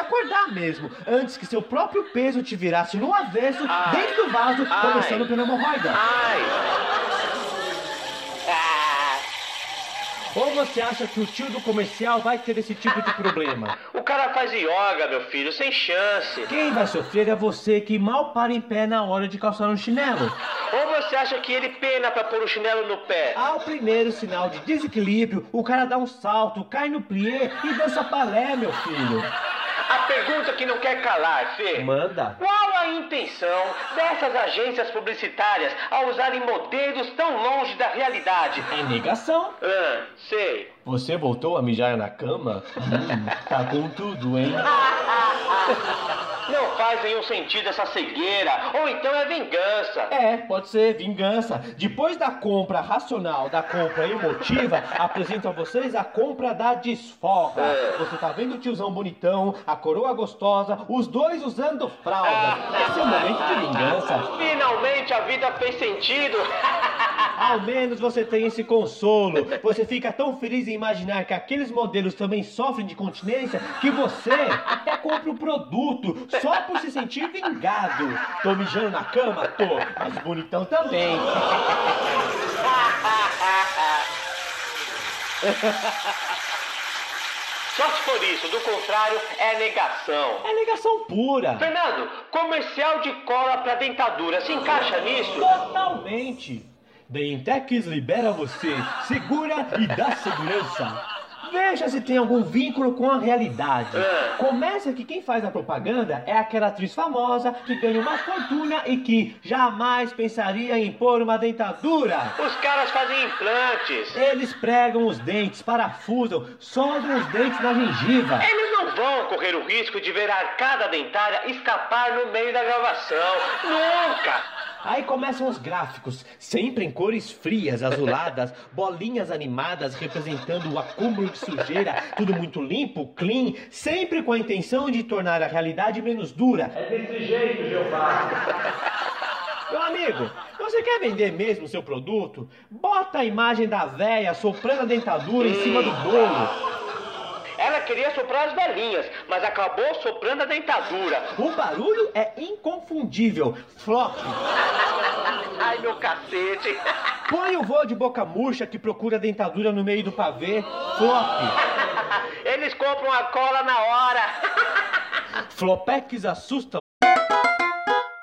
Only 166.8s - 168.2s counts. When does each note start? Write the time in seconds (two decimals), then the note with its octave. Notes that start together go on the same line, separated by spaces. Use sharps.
167.02 F4 F#5
167.16 E5
167.30 G#4 B4 E5
167.44 F5
167.59 F4 F5
167.87 G#4 B4